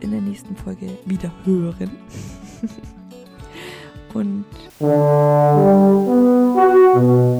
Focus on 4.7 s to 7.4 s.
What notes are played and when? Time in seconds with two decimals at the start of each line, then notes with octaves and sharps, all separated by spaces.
4.81 D3
5.56 G3
6.07 B3
6.56 F#4
6.95 B2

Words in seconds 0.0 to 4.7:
in der nächsten Folge wieder hören. Und